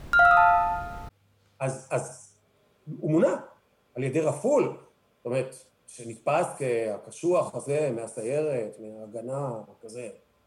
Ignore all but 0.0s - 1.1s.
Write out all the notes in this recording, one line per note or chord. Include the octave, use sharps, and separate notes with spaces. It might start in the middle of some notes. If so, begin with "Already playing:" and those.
F6
F5
E6
D#6
A5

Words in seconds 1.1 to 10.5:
אז, אז הוא מונה על ידי רפול, זאת אומרת, שנתפס כקשוח הזה מהסיירת, מההגנה, כזה,